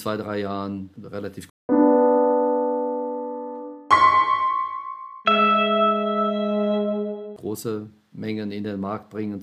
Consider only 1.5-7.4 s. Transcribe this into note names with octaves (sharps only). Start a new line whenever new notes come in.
B3 D4
C6 C#6 B6
G#3 E5